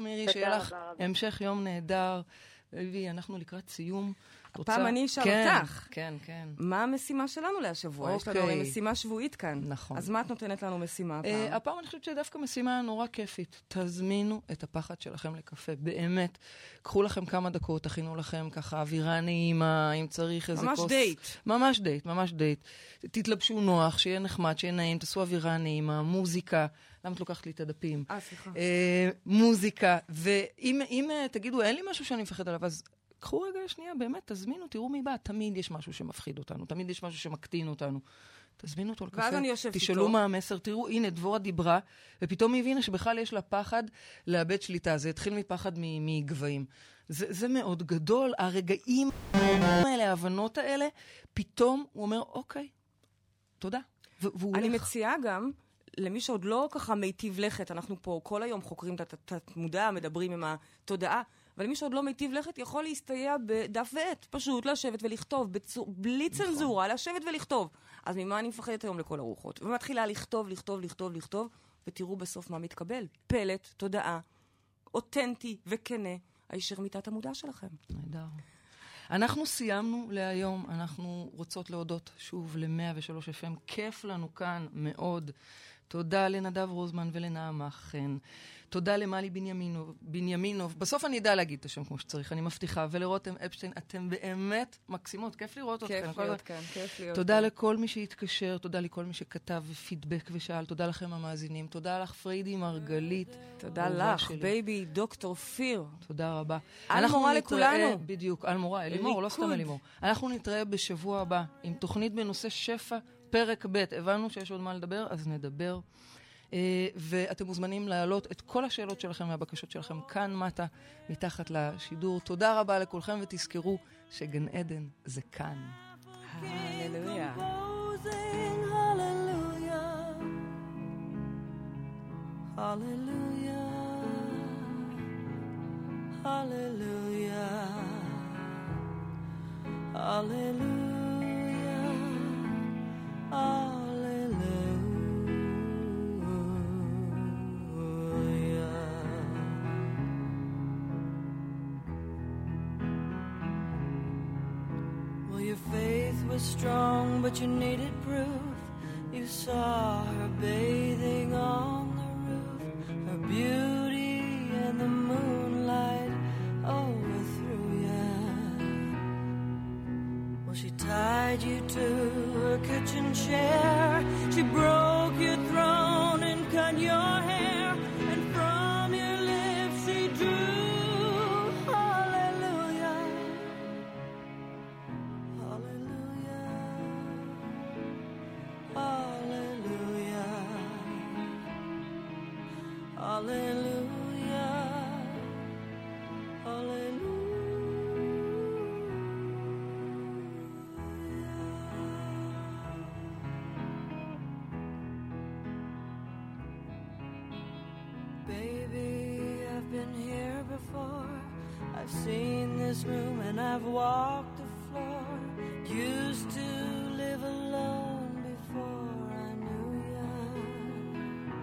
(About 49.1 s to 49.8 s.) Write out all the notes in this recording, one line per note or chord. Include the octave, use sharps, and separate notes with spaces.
G3
F3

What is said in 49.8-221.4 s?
האלה, ההבנות האלה, פתאום הוא אומר, אוקיי, תודה. והוא אני הולך. מציעה גם, למי שעוד לא ככה מיטיב לכת, אנחנו פה כל היום חוקרים את הת- התת-מודע, מדברים עם התודעה, אבל מי שעוד לא מיטיב לכת יכול להסתייע בדף ועט, פשוט לשבת ולכתוב, בצור, בלי נכון. צנזורה, לשבת ולכתוב. אז ממה אני מפחדת היום לכל הרוחות? ומתחילה לכתוב, לכתוב, לכתוב, לכתוב, ותראו בסוף מה מתקבל. פלט, תודעה, אותנטי וכנה. הישר מתת המודע שלכם. נהדר. אנחנו סיימנו להיום, אנחנו רוצות להודות שוב ל-103 FM, כיף לנו כאן מאוד. תודה לנדב רוזמן ולנעמה חן. תודה למלי בנימינוב, בנימינוב. בסוף אני אדע להגיד את השם כמו שצריך, אני מבטיחה. ולרותם אפשטיין, אתם באמת מקסימות, כיף לראות אתכם. כיף להיות כאן, כיף להיות תודה לכל מי שהתקשר, תודה לכל מי שכתב פידבק ושאל, תודה לכם המאזינים, תודה לך פריידי מרגלית. תודה לך, baby, דוקטור Fear. תודה רבה. על מורה לכולנו. בדיוק, על מורה, אלימור, לא סתם אלימור. אנחנו נתראה בשבוע הבא עם תוכנית בנושא שפע. פרק ב', הבנו שיש עוד מה לדבר, אז נדבר. אה, ואתם מוזמנים להעלות את כל השאלות שלכם והבקשות שלכם כאן מטה, מתחת לשידור. תודה רבה לכולכם, ותזכרו שגן עדן זה כאן. הללויה. Hallelujah, hallelujah, hallelujah. Alleluia Well, your faith was strong, but you needed proof. You saw her bathing on the roof, her beauty and the moonlight tied you to her kitchen chair. She broke your throne and cut your this room and I've walked the floor. Used to live alone before I knew you.